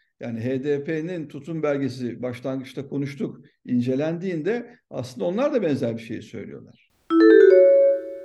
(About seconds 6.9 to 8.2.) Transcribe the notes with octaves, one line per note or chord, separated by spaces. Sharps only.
E4
A4
G4
F#4
C#5